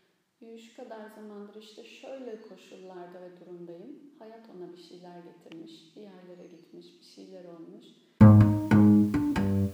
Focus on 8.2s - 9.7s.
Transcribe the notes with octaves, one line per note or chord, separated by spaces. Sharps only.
G#2
D#4
G#2
D4
G2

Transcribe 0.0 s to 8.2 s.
Şu kadar zamandır işte şöyle koşullarda ve durumdayım. Hayat ona bir şeyler getirmiş, bir yerlere gitmiş, bir şeyler olmuş.